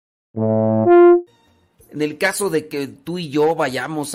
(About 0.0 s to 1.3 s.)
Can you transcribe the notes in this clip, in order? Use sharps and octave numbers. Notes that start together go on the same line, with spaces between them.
A2
F4